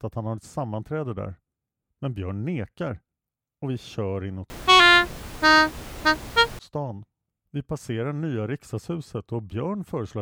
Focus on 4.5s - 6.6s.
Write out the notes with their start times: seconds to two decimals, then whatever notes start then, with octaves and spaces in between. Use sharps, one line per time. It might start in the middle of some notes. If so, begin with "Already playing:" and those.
4.68 F#4
4.80 F4
5.43 D#4
6.06 D#4
6.37 A#4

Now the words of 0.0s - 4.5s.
att han har ett sammanträde där. Men Björn nekar och vi kör inåt